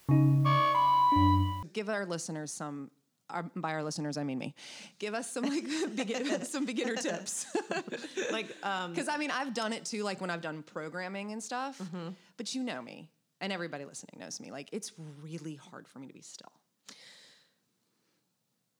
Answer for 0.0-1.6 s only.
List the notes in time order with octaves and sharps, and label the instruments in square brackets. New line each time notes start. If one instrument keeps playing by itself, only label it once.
[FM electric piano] C#3 D#4
[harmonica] D5 C#6
[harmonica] B5 [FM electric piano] C6
[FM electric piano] F#2 D4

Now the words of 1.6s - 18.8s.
give our listeners some. Our, by our listeners, I mean me. Give us some like begin, some beginner tips. Like, um, Because I mean, I've done it too, like when I've done programming and stuff. Mm-hmm. But you know me, and everybody listening knows me. Like it's really hard for me to be still.